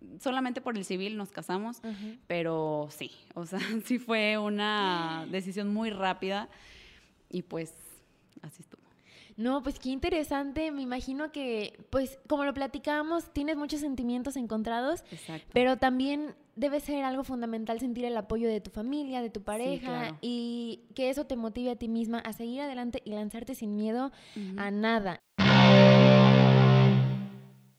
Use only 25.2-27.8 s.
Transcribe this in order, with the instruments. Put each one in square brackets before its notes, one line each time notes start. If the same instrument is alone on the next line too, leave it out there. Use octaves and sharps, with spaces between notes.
[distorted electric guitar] C2 F#2